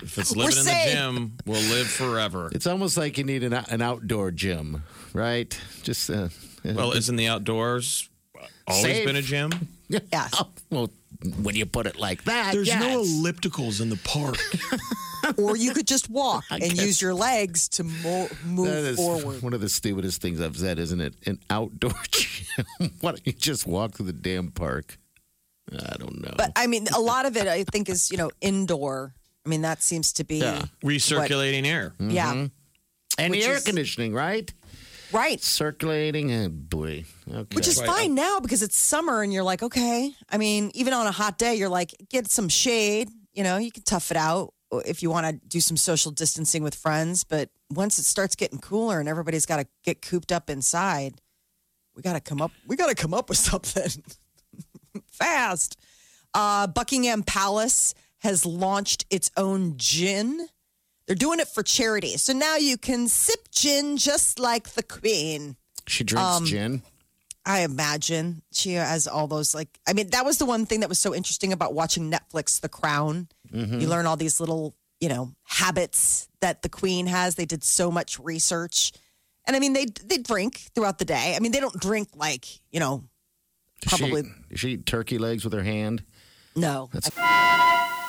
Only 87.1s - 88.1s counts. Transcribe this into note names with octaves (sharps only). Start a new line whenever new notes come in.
F5 B5